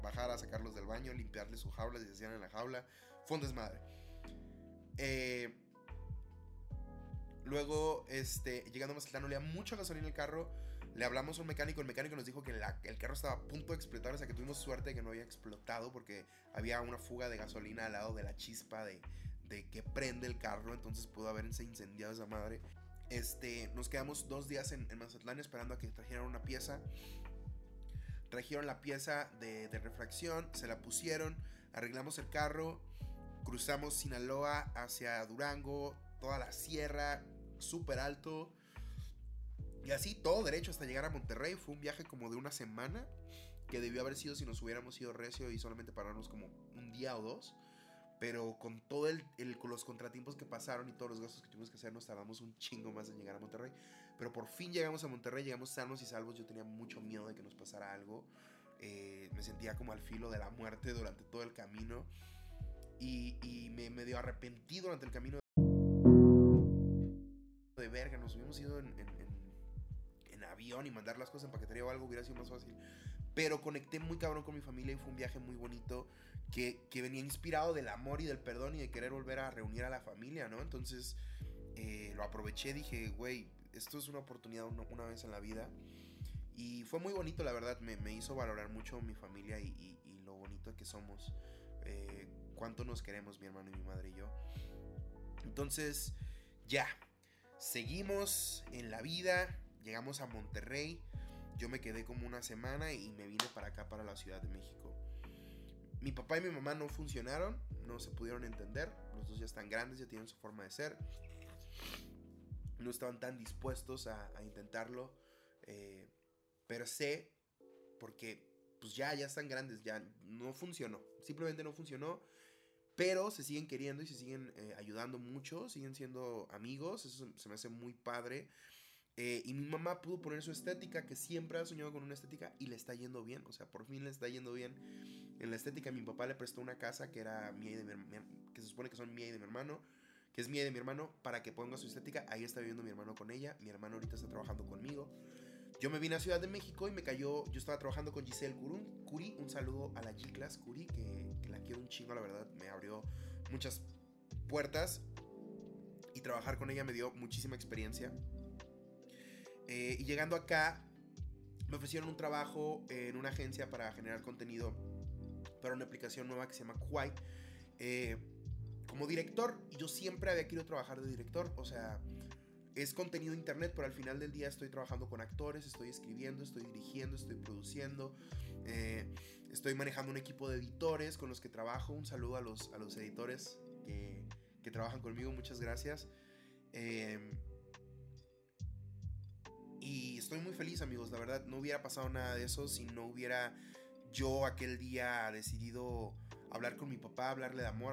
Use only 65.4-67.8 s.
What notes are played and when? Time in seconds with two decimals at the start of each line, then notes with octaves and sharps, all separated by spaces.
65.57 F#1
66.05 E2 B2 F#3
66.53 F#1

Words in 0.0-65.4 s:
bajar a sacarlos del baño, limpiarles su jaula, si hacían en la jaula, fue un desmadre. Eh, luego, este, llegando a Mazatlán olía mucho gasolina el carro, le hablamos a un mecánico, el mecánico nos dijo que el carro estaba a punto de explotar, o sea que tuvimos suerte de que no había explotado porque había una fuga de gasolina al lado de la chispa de, de que prende el carro, entonces pudo haberse incendiado esa madre. Este, nos quedamos dos días en, Mazatlán esperando a que trajeran una pieza. Trajeron la pieza de, de refracción, se la pusieron, arreglamos el carro, cruzamos Sinaloa hacia Durango, toda la sierra, súper alto y así, todo derecho hasta llegar a Monterrey. Fue un viaje como de una semana. Que debió haber sido si nos hubiéramos ido recio y solamente pararnos como un día o dos. Pero con todo el, con los contratiempos que pasaron y todos los gastos que tuvimos que hacer, nos tardamos un chingo más en llegar a Monterrey. Pero por fin llegamos a Monterrey, llegamos sanos y salvos. Yo tenía mucho miedo de que nos pasara algo. Eh, me sentía como al filo de la muerte durante todo el camino. Y, y me medio arrepentí durante el camino